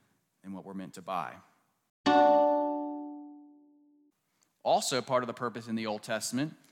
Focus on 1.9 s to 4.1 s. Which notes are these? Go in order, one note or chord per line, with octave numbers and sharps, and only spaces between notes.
D4 F#4